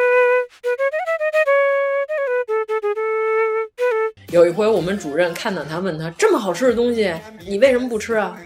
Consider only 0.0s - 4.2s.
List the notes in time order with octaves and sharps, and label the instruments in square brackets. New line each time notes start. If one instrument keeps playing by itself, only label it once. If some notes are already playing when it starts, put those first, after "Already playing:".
Already playing: [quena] B4
B4
C#5
D#5
F#5
E5
D#5
D#5
C#5
D#5
C#5
B4
A4
A4
G#4
A4
B4
A4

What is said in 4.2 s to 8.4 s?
有一回我们主任看到他，问他这么好吃的东西，你为什么不吃啊？